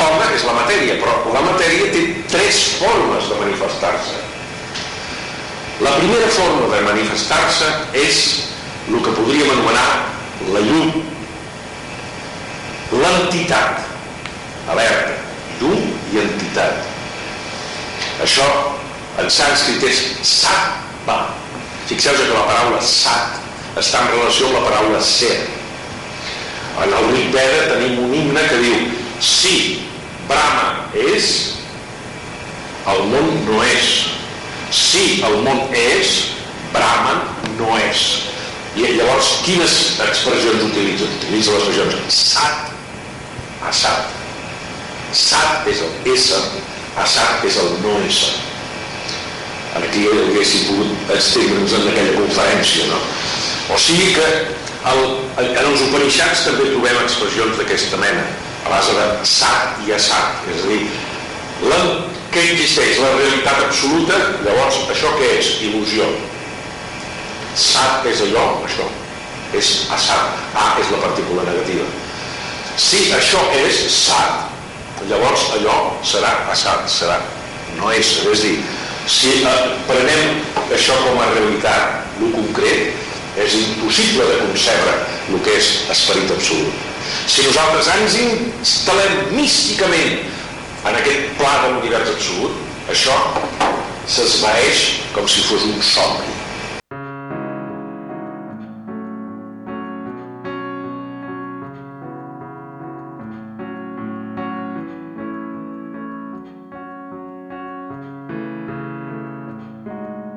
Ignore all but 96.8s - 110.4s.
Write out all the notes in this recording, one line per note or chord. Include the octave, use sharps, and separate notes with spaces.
C#3
E3 G#3 D#4 F#4
C#3
E3 G#3 D#4 F#4
A2
F#3 A3 C#4
A2
F#3 A3 C#4
B2
F#3 C#4
B2
C#4
F#3
C#3
E3 B3 F#4
C#3
E3 B3 F#4
A2
F#3 C#4 F#4
A2
F#3 C#4 F#4
E3
A3 C#4 E4
E3
A3 C#4 E4
F#3
C#4 F#4
F#3
C#4 F#4
C#3
E3 A3
C#3
E3 A3
A2
G#3 D#4 F#4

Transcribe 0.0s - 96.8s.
corda és la matèria, però la matèria té tres formes de manifestar-se. La primera forma de manifestar-se és el que podríem anomenar la llum, l'entitat, alerta, llum i entitat. Això en sànscrit és sattva. Fixeu-vos que la paraula sat està en relació amb la paraula ser. En el Rig Veda tenim un himne que diu si Brahma és, el món no és. Si el món és, Brahman no és. I llavors, quines expressions utilitza? Utilitza les expressions sat, asat. Sat és el ésser, asat és el no ésser. Aquí haguéssim pogut estendre'ns en aquella conferència, no? O sigui que el, en els Upanishads també trobem expressions d'aquesta mena a base de sat i assat, és a dir, la, què existeix? La realitat absoluta, llavors això què és? Il·lusió. Sat és allò, això, és assat. A és la partícula negativa. Si això és sat, llavors allò serà assat, serà. No és, és a dir, si eh, prenem això com a realitat, el concret, és impossible de concebre el que és esperit absolut. Si nosaltres ens instal·lem místicament en aquest pla de l'univers absolut, això s'esvaeix com si fos un somni.